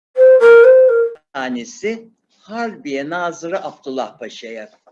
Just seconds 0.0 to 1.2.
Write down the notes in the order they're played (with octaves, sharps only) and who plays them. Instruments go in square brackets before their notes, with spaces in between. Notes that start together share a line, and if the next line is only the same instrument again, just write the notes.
[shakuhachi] C5
A#4
C5
A#4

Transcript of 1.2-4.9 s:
tanesi Harbiye Nazırı Abdullah Paşa'ya.